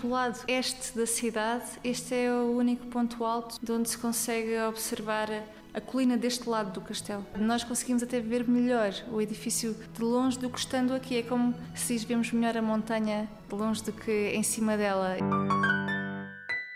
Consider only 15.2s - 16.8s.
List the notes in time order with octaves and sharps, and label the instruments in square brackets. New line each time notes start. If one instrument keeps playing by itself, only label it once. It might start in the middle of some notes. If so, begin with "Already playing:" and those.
Already playing: [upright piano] G2 D3 G3
D6
C#6
G6
F#6
A6
B6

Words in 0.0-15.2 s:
Do lado este da da cidade, este é o único ponto alto de onde se consegue observar a colina deste lado do castelo. Nós conseguimos até ver melhor o edifício de longe do que estando aqui. É como se vemos melhor a montanha longe do que em cima dela.